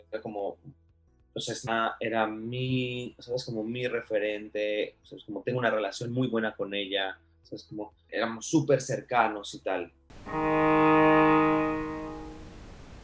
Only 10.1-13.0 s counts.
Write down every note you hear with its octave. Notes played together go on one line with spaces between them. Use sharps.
D#3 G#3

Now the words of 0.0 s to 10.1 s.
como, o sea, era mi, ¿sabes? Como mi referente, sea, como tengo una relación muy buena con ella, ¿sabes? Como éramos súper cercanos y tal.